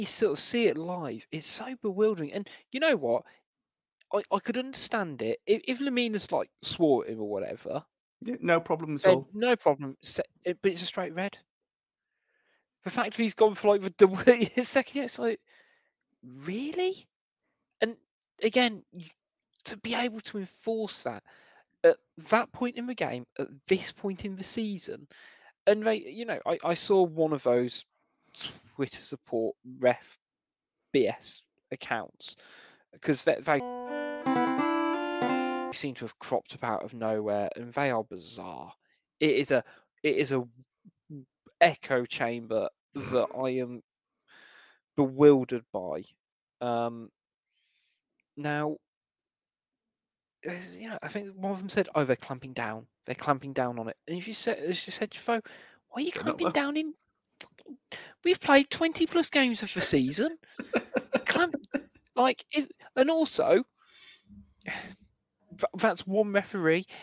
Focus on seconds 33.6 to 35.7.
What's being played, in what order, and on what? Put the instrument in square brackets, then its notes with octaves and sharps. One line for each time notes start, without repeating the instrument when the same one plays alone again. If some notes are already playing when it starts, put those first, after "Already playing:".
Already playing: [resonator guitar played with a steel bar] B3
[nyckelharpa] D4
[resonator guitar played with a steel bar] C4 [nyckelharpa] E4
[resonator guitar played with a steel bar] B3
C4
[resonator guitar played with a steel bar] D4 [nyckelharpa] E4
[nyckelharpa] F4
[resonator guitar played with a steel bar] B3
C4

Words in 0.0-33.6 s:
sort of see it live, it's so bewildering. And you know what? I, I could understand it if, if Lemina's like swore at him or whatever. Yeah, no problem at all. no problem. But it's a straight red. The fact that he's gone for like the double second, it's like really. And again, you, to be able to enforce that at that point in the game, at this point in the season, and they, you know, I, I saw one of those Twitter support ref BS accounts because they, they